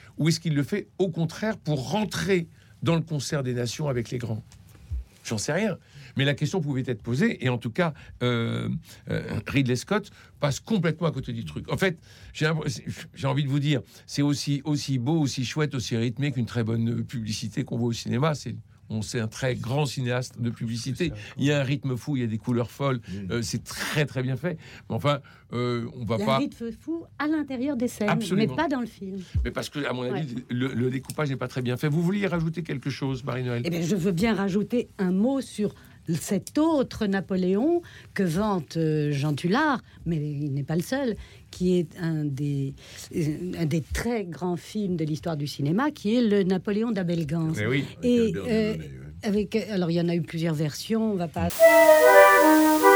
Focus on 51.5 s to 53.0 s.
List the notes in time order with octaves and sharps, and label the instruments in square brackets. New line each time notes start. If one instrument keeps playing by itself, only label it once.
[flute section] D#4 E5
D#5
G4 B4
D5
D#4
G4 B4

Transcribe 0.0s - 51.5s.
ou est-ce qu'il le fait au contraire pour rentrer dans le concert des nations avec les grands? J'en sais rien. Mais la question pouvait être posée, et en tout cas, euh, euh, Ridley Scott passe complètement à côté du truc. En fait, j'ai envie de vous dire, c'est aussi, aussi beau, aussi chouette, aussi rythmé qu'une très bonne publicité qu'on voit au cinéma. C'est on c'est un très grand cinéaste de publicité. Il y a un rythme fou, il y a des couleurs folles. euh, c'est très très bien fait. Mais enfin, euh, on va Il y a pas. un rythme fou à l'intérieur des scènes, Absolument. mais pas dans le film. Mais parce que, à mon avis, le, le découpage n'est pas très bien fait. Vous vouliez rajouter quelque chose, Marie-Noël? Eh bien, je veux bien rajouter un mot sur cet autre Napoléon que vante euh, Jean Tullard, mais il n'est pas le seul, qui est un des, euh, un des très grands films de l'histoire du cinéma, qui est le Napoléon d'Abel Gance. Eh oui. Et euh, avec, alors il y en a eu plusieurs versions, on va pas.